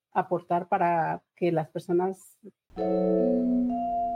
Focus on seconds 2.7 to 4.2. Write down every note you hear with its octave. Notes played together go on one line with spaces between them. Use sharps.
F#3 E4 A4 C5 C#5 E5
B3
F5